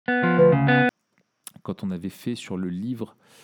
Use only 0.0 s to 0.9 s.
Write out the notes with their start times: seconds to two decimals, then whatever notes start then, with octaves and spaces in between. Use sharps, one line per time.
0.08 B3
0.23 F3
0.38 D2 B4
0.52 C#3
0.68 B3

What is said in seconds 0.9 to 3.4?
quand on avait fait sur le livre